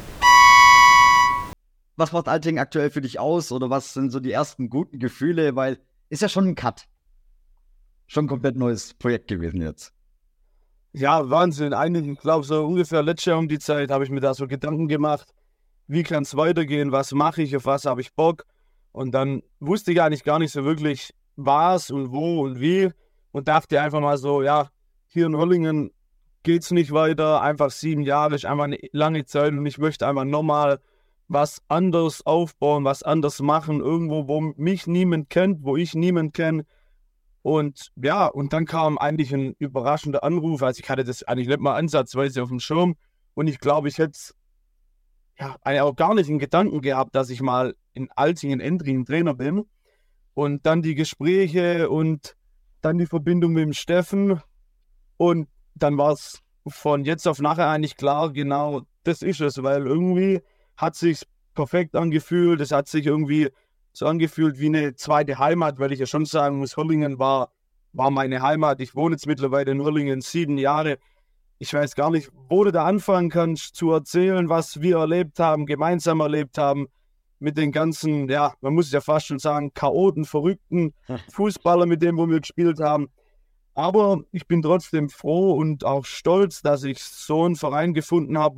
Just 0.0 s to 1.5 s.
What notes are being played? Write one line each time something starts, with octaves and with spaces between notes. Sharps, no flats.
B5 C#6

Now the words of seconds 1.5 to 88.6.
was macht Alting aktuell für dich aus? Oder was sind so die ersten guten Gefühle? Weil ist ja schon ein Cut. Schon ein komplett neues Projekt gewesen jetzt. Ja, Wahnsinn. Ich glaube, so ungefähr letztes Jahr um die Zeit habe ich mir da so Gedanken gemacht, wie kann es weitergehen, was mache ich, auf was habe ich Bock. Und dann wusste ich eigentlich gar nicht so wirklich, was und wo und wie. Und dachte einfach mal so, ja, hier in Hollingen geht's nicht weiter. Einfach sieben Jahre ist einfach eine lange Zeit und ich möchte einfach nochmal was anderes aufbauen, was anders machen, irgendwo, wo mich niemand kennt, wo ich niemand kenne. Und ja, und dann kam eigentlich ein überraschender Anruf. Also ich hatte das eigentlich nicht mal ansatzweise auf dem Schirm. Und ich glaube, ich hätte ja, auch gar nicht in Gedanken gehabt, dass ich mal in Altingen Endringen Trainer bin. Und dann die Gespräche und dann die Verbindung mit dem Steffen. Und dann war es von jetzt auf nachher eigentlich klar, genau das ist es, weil irgendwie hat sich perfekt angefühlt. Es hat sich irgendwie so angefühlt wie eine zweite Heimat, weil ich ja schon sagen muss, Hurlingen war, war meine Heimat. Ich wohne jetzt mittlerweile in Hurlingen sieben Jahre. Ich weiß gar nicht, wo du da anfangen kannst zu erzählen, was wir erlebt haben, gemeinsam erlebt haben mit den ganzen, ja, man muss es ja fast schon sagen, Chaoten, verrückten Fußballer, mit denen wo wir gespielt haben. Aber ich bin trotzdem froh und auch stolz, dass ich so einen Verein gefunden habe,